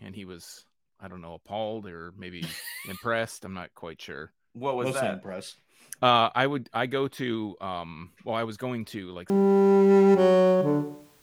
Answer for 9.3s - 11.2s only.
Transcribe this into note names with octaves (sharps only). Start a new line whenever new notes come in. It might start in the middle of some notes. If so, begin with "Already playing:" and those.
Already playing: G3
F#3
D3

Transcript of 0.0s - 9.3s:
and he was I don't know appalled or maybe impressed. I'm not quite sure. what was mostly that? impressed. Uh, I would I go to um well I was going to like